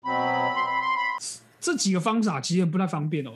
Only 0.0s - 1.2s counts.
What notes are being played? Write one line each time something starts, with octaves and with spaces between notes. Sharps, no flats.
B2 F#3 C4 B5
C6
B5
C6
B5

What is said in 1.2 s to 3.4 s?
这几个方法其实不太方便哦。